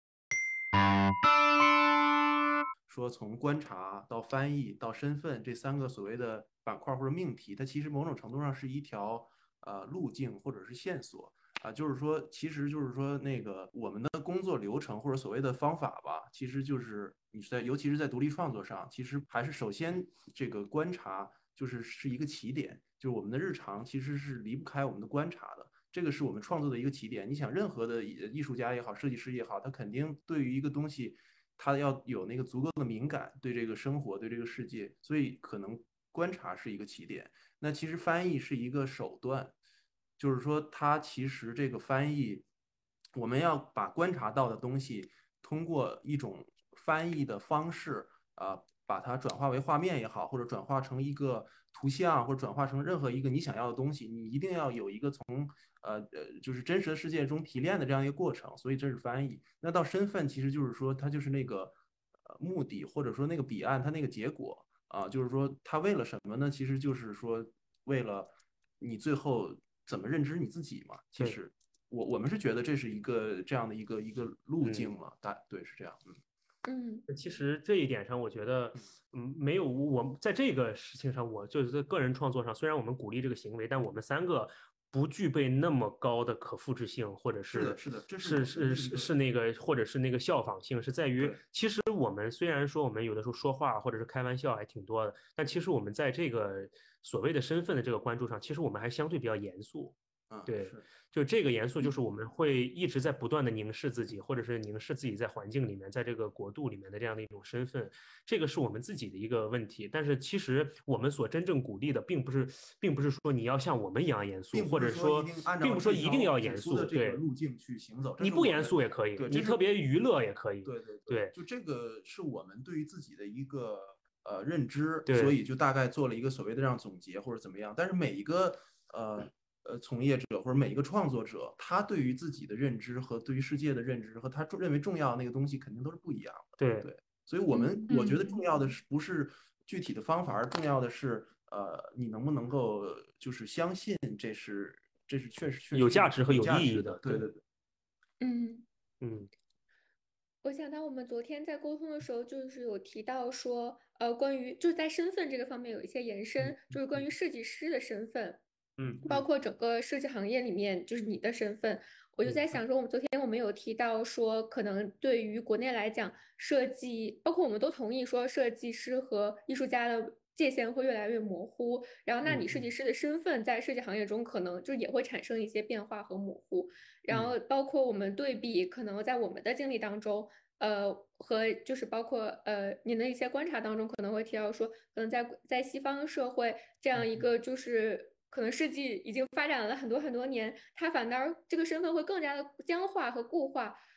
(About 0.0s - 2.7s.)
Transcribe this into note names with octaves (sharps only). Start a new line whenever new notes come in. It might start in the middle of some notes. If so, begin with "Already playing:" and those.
C7
G2 B5
D4 E6
C6 C#7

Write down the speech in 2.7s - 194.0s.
说从观察到翻译到身份这三个所谓的板块或者命题，它其实某种程度上是一条呃路径或者是线索啊，就是说，其实就是说那个我们的工作流程或者所谓的方法吧，其实就是你在尤其是在独立创作上，其实还是首先这个观察就是是一个起点，就是我们的日常其实是离不开我们的观察的。这个是我们创作的一个起点。你想，任何的艺艺术家也好，设计师也好，他肯定对于一个东西，他要有那个足够的敏感，对这个生活，对这个世界，所以可能观察是一个起点。那其实翻译是一个手段，就是说，它其实这个翻译，我们要把观察到的东西，通过一种翻译的方式，啊、把它转化为画面也好，或者转化成一个图像，或者转化成任何一个你想要的东西，你一定要有一个从呃呃，就是真实的世界中提炼的这样一个过程，所以这是翻译。那到身份，其实就是说，它就是那个呃目的，或者说那个彼岸，它那个结果啊，就是说它为了什么呢？其实就是说为了你最后怎么认知你自己嘛。其实我我们是觉得这是一个这样的一个一个路嗯径了，大对是这样，嗯。嗯其实这一点上，我觉得，嗯，没有我在这个事情上，我就是在个人创作上，虽然我们鼓励这个行为，但我们三个不具备那么高的可复制性，或者是的是的是是是是那个，或者是那个效仿性，是在于，其实我们虽然说我们有的时候说话或者是开玩笑还挺多的，但其实我们在这个所谓的身份的这个关注上，其实我们还相对比较严肃。嗯，对就这个严肃，就是我们会一直在不断的凝视自己，或者是凝视自己在环境里面，在这个国度里面的这样的一种身份，这个是我们自己的一个问题。但是其实我们所真正鼓励的，并不是，并不是说你要像我们一样严肃，或者说并不是说一定要严肃，的这个对，路径去行走。你不严肃也可以，你特别娱乐也可以，对对对就这个是我们对于自己的一个呃认知，对所以就大概做了一个所谓的这样总结或者怎么样。但是每一个呃呃从业者或者每一个创作者，他对于自己的认知和对于世界的认知和他认为重要的那个东西，肯定都是不一样的。对对，所以我们嗯我觉得嗯重要的是不是具体的方法，而重要的是，呃，你能不能够就是相信这是这是确实确实有价值和有意义的对对对。嗯。嗯我想到我们昨天在沟通的时候，就是有提到说，呃，关于就是在身份这个方面有一些延伸，就是关于设计师的身份，嗯包括整个设计行业里面，就是你的身份，我就在想说，我们昨天我们有提到说，可能对于国内来讲，设计，包括我们都同意说，设计师和艺术家的界限会越来越模糊，然后那你设计师的身份在设计行业中可能就也会产生一些变化和模糊，然后包括我们对比，可能在我们的经历当中。呃，和就是包括呃，您的一些观察当中，可能会提到说，可能在在西方社会这样一个就是可能设计已经发展了很多很多年，它反倒这个身份会更加的僵化和固化。